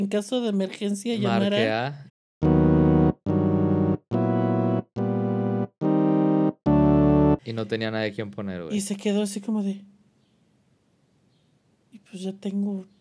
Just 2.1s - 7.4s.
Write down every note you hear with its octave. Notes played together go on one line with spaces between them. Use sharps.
D#2 D#3 F#3 B3
G2 D#3 F#3
A#2 F#3 B3 E4
A#2 G3 B3
D#3 G3 C4 D#4
D2 D3 F#3 A3 D4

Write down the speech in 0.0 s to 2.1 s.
en caso de emergencia llamara.